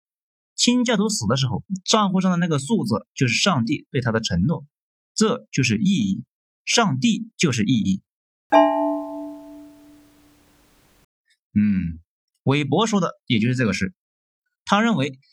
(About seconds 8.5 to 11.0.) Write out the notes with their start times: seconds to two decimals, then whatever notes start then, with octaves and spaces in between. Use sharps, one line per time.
8.52 D4 E5 A5 C6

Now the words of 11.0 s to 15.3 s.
嗯，韦伯说的也就是这个事。他认为